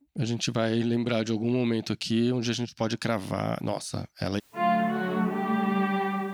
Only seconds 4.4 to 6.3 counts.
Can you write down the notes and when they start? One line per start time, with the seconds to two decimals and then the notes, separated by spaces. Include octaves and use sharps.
4.54 D3 F#3 A3 F4
4.92 F#3 F#4
5.30 G3 G4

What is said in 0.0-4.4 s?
a gente vai lembrar de algum momento aqui onde a gente pode cravar, nossa, ela